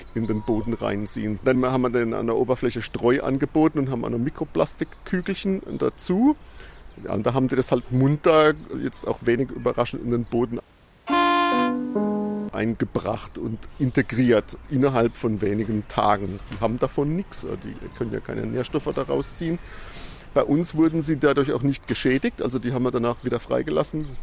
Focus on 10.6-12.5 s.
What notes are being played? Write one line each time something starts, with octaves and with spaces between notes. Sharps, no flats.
D4 F4
B3
G#3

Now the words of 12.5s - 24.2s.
eingebracht und integriert innerhalb von wenigen Tagen. Die haben davon nichts. Die können ja keine Nährstoffe daraus ziehen. Bei uns wurden sie dadurch auch nicht geschädigt, also die haben wir danach wieder freigelassen.